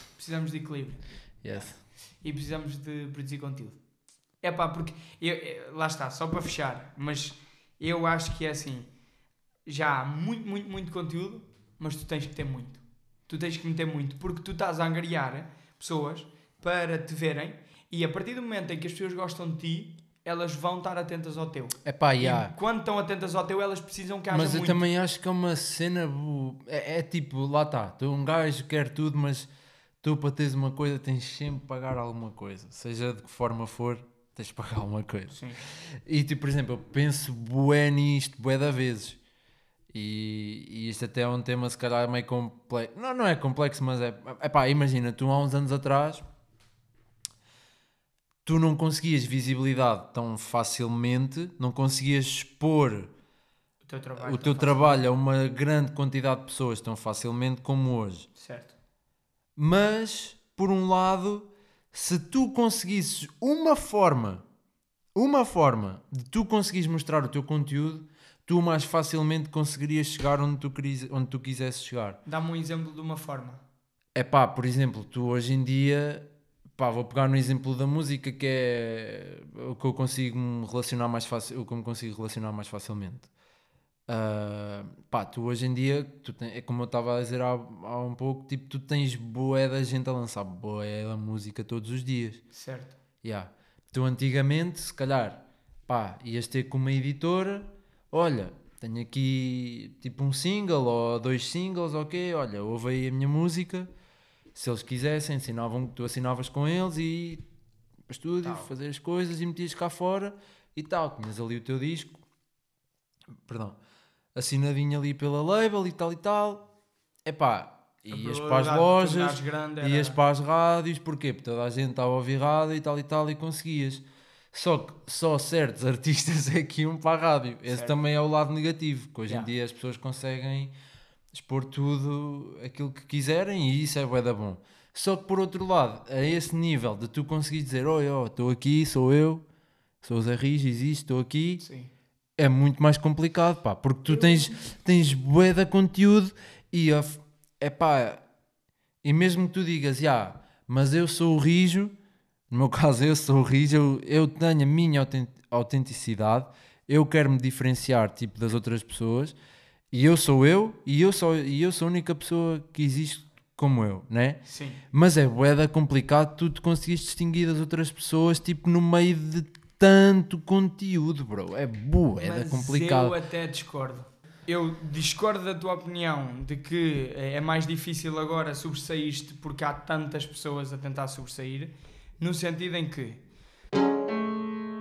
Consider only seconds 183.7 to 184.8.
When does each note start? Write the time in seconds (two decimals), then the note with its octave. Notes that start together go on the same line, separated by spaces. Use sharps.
183.73 D3 F#3 G#3 C#4
184.08 A3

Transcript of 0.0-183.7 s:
Precisamos de equilíbrio Yes. e precisamos de produzir conteúdo. É pá, porque eu- eu- lá está, só para fechar, mas eu acho que é assim: já há muito, muito, muito conteúdo, mas tu tens que ter muito. Tu tens que meter muito, porque tu estás a angariar pessoas para te verem e a partir do momento em que as pessoas gostam de ti, elas vão estar atentas ao teu. É pá, E yeah. quando estão atentas ao teu, elas precisam que haja Mas eu muito. também acho que é uma cena. bu- É, é tipo, lá está, tu um gajo quer tudo, mas tu para teres uma coisa tens sempre de pagar alguma coisa. Seja de que forma for, tens de pagar alguma coisa. Sim. E tipo, por exemplo, eu penso bué nisto, bué da vezes. E, e isto até é um tema se calhar meio complexo. Não, não é complexo, mas é. É pá, imagina, tu há uns anos atrás. Tu não conseguias visibilidade tão facilmente, não conseguias expor O teu trabalho. o teu trabalho a uma grande quantidade de pessoas tão facilmente como hoje. Certo. Mas, por um lado, se tu conseguisses uma forma, uma forma de tu conseguires mostrar o teu conteúdo, tu mais facilmente conseguirias chegar onde tu, queris, onde tu quisesses chegar. Dá-me um exemplo de uma forma. É pá, por exemplo, tu hoje em dia, pá, vou pegar no exemplo da música que é o que eu consigo me relacionar mais fácil, o que eu me consigo relacionar mais facilmente. Ah, pá, tu hoje em dia, é como eu estava a dizer há, há um pouco, tipo, tu tens boé da gente a lançar boé da música todos os dias. Certo. Yeah. Tu antigamente, se calhar, pá, ias ter com uma editora, olha, tenho aqui tipo um single ou dois singles, ok, olha, ouve aí a minha música, se eles quisessem, assinavam, tu assinavas com eles e para estúdio, Tal. fazer as coisas e metias cá fora e tal, tinhas ali o teu disco, perdão, assinadinho ali pela label e tal e tal, epá, ias para as lojas, era- Ias para as rádios, porquê? Porque toda a gente estava a ouvir rádio e tal e tal e conseguias. Só que só certos artistas é que iam para a rádio. Esse Certo. também é o lado negativo, que hoje Yeah. em dia as pessoas conseguem expor tudo aquilo que quiserem e isso é bué da bom. Só que por outro lado, a esse nível de tu conseguires dizer, oi, ó, estou aqui, sou eu, sou o Zé Rijo, existo, estou aqui, Sim. é muito mais complicado, pá, porque tu tens, tens bué de conteúdo e, é pá, e mesmo que tu digas, já, mas eu sou o rijo, no meu caso eu sou o rijo, eu, eu tenho a minha autent- autenticidade, eu quero me diferenciar, tipo, das outras pessoas, e eu sou eu, e eu sou, e eu sou a única pessoa que existe como eu, né? Sim. Mas é bué complicado tu te conseguires distinguir das outras pessoas, tipo, no meio de tanto conteúdo, bro. É Mas complicado. eu até discordo. Eu discordo da tua opinião de que é mais difícil agora sobressair-te porque há tantas pessoas a tentar sobressair, no sentido em que